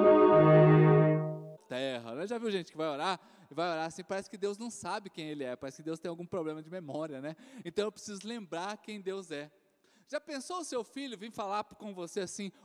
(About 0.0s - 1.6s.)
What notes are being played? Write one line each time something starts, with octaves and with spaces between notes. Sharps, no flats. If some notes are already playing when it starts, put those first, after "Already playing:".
Already playing: G#3 D#4 F#4
D#3